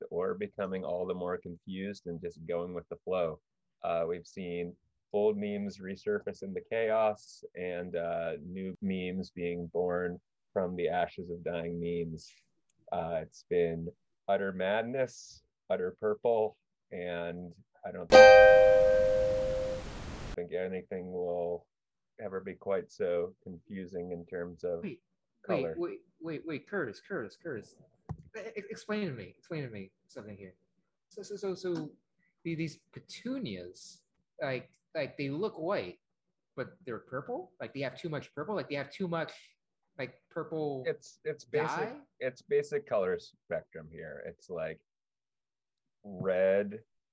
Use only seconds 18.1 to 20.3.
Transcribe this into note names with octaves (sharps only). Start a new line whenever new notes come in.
C5 D#5 G5